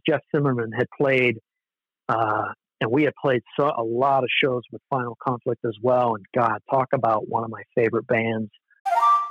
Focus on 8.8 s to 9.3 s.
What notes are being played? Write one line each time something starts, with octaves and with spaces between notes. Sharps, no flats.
G5
F5
A#5
D6